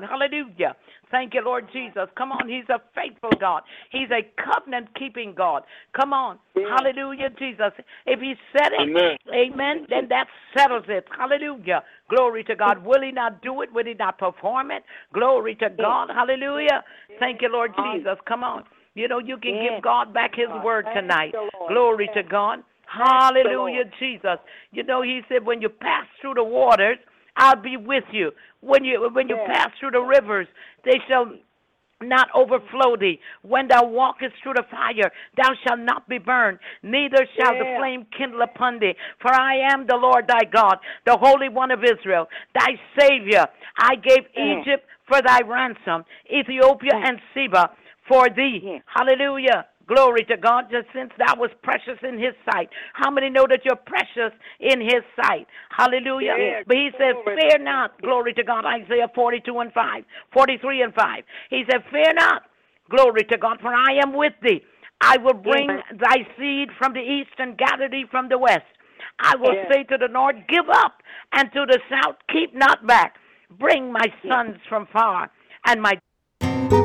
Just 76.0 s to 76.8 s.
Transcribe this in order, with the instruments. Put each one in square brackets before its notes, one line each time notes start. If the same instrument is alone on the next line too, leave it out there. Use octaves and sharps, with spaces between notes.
[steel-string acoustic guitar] G2 B2 C4
[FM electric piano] G2 G#4 A#5 [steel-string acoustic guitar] B3 G4